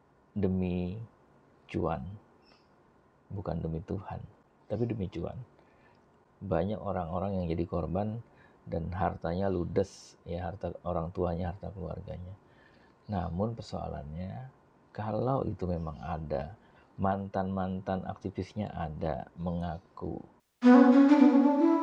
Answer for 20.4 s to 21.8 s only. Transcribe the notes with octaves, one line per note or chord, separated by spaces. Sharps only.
B3
C#4
C#4
D4
B3
C#4
D4
E4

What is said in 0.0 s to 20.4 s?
demi cuan. Bukan demi Tuhan, tapi demi cuan. Banyak orang-orang yang jadi korban dan hartanya ludes, ya harta orang tuanya, harta keluarganya. Namun persoalannya, kalau itu memang ada mantan-mantan aktivisnya ada mengaku